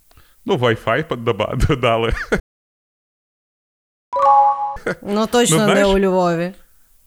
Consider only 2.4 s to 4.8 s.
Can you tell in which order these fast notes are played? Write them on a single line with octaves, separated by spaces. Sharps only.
B5 C#5 D6 C#6 G#5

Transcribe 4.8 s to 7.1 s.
Ну, точно Ну, знаєш- не у Львові.